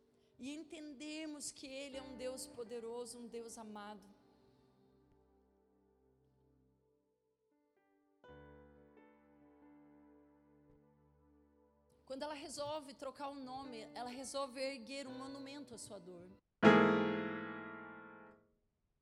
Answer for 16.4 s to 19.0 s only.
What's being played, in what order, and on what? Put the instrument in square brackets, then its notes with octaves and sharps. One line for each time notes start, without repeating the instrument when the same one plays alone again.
[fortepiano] G#2 E3 A3 A#3 G#4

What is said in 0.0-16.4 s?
e entendermos que Ele é um Deus poderoso, um Deus amado. Quando ela resolve trocar o nome, ela resolve erguer um monumento à sua dor.